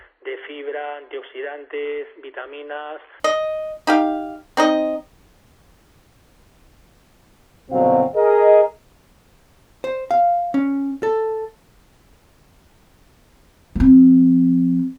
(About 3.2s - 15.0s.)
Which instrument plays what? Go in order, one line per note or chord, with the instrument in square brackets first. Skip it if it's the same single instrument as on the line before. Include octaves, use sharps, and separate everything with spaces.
[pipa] D#5
D#4 G4 F5
C4 D#4 D#5
[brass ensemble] G1 C2 B2 F#3 C4 F5
G#4 A#4 D#5
[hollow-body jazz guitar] C5
F5
C#4
A4
[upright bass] F3 C4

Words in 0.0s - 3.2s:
de fibra, antioxidantes, vitaminas.